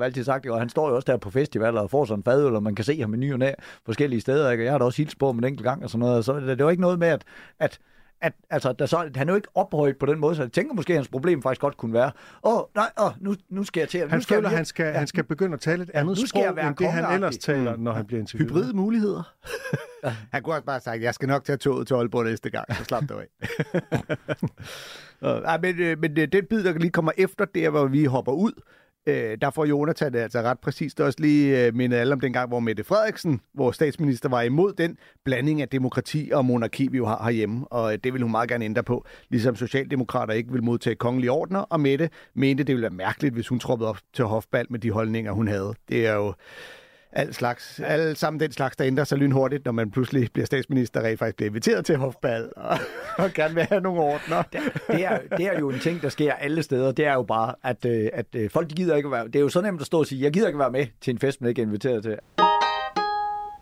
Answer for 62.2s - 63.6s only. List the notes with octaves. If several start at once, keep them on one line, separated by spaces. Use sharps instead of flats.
G#4 D#5 A#5
C5 D#5 G5
G#4 G#5